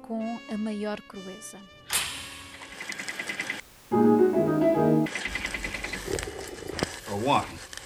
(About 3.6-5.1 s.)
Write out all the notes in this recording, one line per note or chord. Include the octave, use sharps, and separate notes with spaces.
A#2 G#3 D#4 G#4
G#4
F#4
D#3 G#3 C#4 E4
D#4
E4
D#3 A#3 D#4 G#4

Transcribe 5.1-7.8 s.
A one,